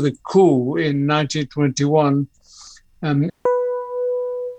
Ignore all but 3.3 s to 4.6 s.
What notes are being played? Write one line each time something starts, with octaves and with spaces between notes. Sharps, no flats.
B4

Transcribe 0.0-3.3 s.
the coup in 1921, um,